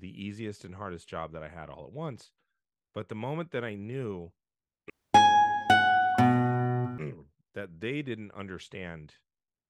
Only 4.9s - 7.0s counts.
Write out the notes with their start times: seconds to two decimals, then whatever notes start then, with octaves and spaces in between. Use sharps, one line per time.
5.14 G#5
5.70 F#5
6.18 B2